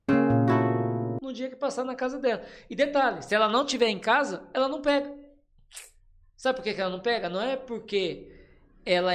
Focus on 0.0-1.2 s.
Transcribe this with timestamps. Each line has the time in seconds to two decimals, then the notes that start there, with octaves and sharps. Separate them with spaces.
0.09 C#3 A#3 C4 C#4
0.30 A#2
0.48 A3 E4 F#4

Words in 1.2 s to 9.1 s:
no dia que passar na casa dela. E detalhe, se ela não tiver em casa, ela não pega. Sabe por que, que ela não pega? Não é porque ela